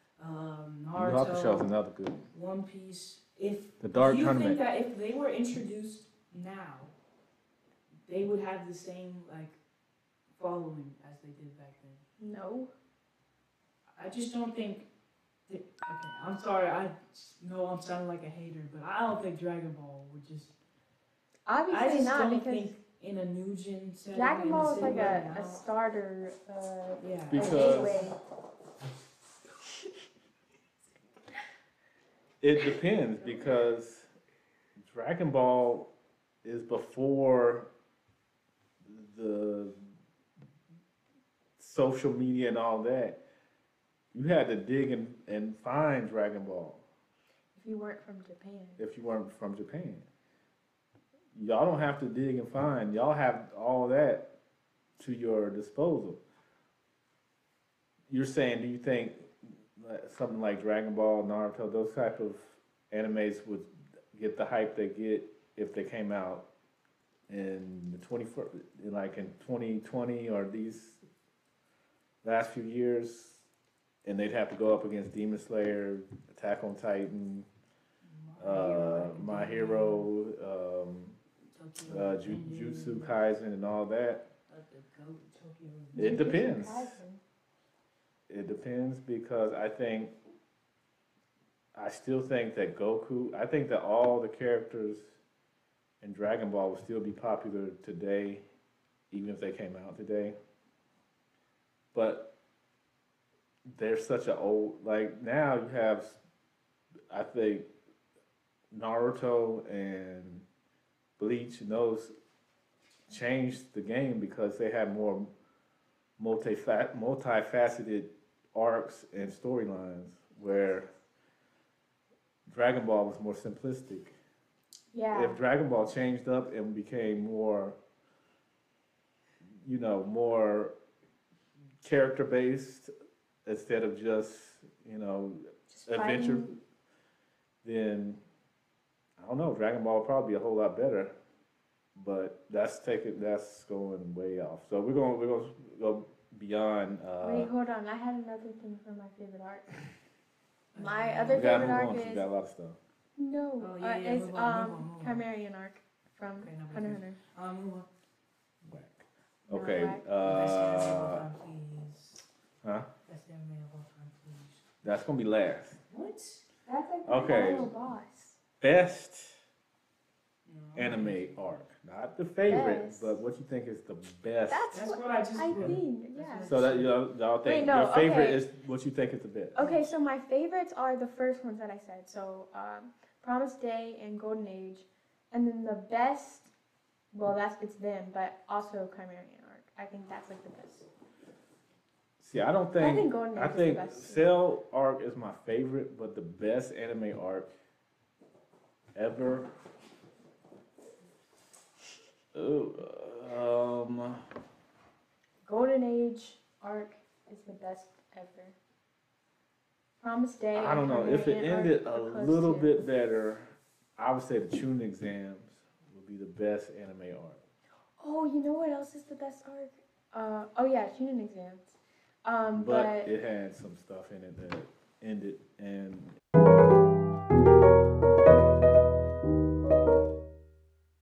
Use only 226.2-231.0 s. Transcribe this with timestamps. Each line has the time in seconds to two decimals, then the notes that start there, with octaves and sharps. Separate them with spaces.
226.34 G2 E3 G#4 B4
226.46 A#4 C#5
226.58 G#4 B4
226.70 G4
227.30 E2 B2 G#4
227.46 G4 A#4
227.62 A#4 C#5
228.02 A#4 C#5
228.18 C#5
228.26 E2 B2 B4 D#5
228.38 B4 D#5
228.62 B4 D#5
228.74 B4 D#5
229.22 D#2 D#3
229.64 C#5
229.70 B4 D#5
229.87 A#4 C#5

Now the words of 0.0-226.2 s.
um, Yu Yu Hakusho is another good. one. One Piece, if The Dark do you Tournament. think that if they were introduced now, they would have the same like following as they did back then? No. I just don't think. That, okay, I'm sorry. I know I'm sounding like a hater, but I don't think Dragon Ball would just. I Obviously just not don't because think in a new gen setting. Dragon Ball is like a, a starter. Uh, Yeah. a Because- It depends because Dragon Ball is before the social media and all that. You had to dig and, and find Dragon Ball If you weren't from Japan. if you weren't from Japan. Y'all don't have to dig and find. Y'all have all that to your disposal. You're saying, do you think something like Dragon Ball, Naruto, those type of animes would get the hype they get if they came out in the 24, like in 2020 or these last few years, and they'd have to go up against Demon Slayer, Attack on Titan, uh, My Hero, um, uh, Ju- Jutsu Kaisen, and all that. the Goat, Tokyo It depends. It depends because I think, I still think that Goku, I think that all the characters in Dragon Ball will still be popular today, even if they came out today. But they're such an old, like now you have, I think, Naruto and Bleach and those changed the game because they had more multifa- multifaceted arcs and storylines where Dragon Ball was more simplistic. Yeah. If Dragon Ball changed up and became more, you know, more character based instead of just, you know, Just adventure, fighting. then I don't know. Dragon Ball would probably be a whole lot better, but that's taking that's going way off. So we're going we're going to go beyond. Uh, Wait, hold on. I had another thing for my favorite art. My Uh, other we gotta favorite move arc on. 'cause We is got a lot of stuff. no. Oh, uh, yeah, yeah, it's move on, um move on, move on. Chimera Ant arc from Okay, no, Hunter but- x Hunter. Um, move on. Whack. No, Okay. whack. Best anime of all Uh, time, please. huh? Best anime of all time, please. That's gonna be last. What? That's like the Okay. final boss. Best No. anime arc, not the favorite, Best. but what you think is the best. That's, That's what what I just I put. think. That's Yeah. so that y'all, y'all think Wait, no, your favorite okay. is what you think is the best. Okay, so my favorites are the first ones that I said. So, um, Promise Day and Golden Age, and then the best. Well, that's it's them, but also Chimera Ant arc. I think that's like the best. See, I don't think I think think Golden Age I is think the best. Cell arc is my favorite, but the best anime arc ever. Oh, um, Golden Age arc is the best ever. Promise Day. I don't know, if it ended a little to- bit better, I would say the Chunin exams would be the best anime arc. Oh, you know what else is the best arc? Uh, oh yeah, Chunin exams. Um, But but it had some stuff in it that ended and